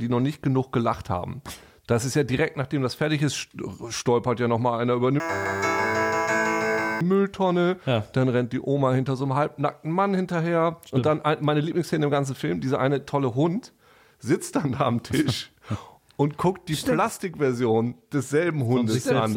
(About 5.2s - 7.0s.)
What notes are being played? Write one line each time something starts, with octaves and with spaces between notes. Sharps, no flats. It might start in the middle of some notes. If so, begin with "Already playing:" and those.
Already playing: E3
G2
G2
E3 A4
A2
E3
E3
E3 A3
E3
A2
A2